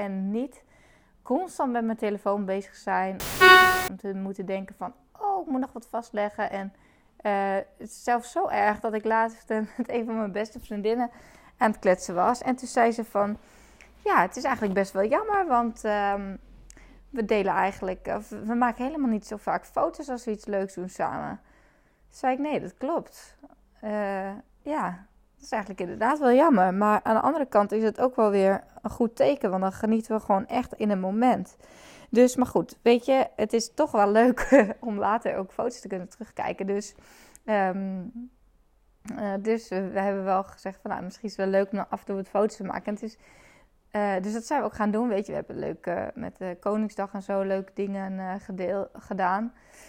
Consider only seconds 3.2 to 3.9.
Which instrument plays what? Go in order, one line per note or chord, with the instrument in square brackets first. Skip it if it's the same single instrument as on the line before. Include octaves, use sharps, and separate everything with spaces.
[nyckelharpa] F#4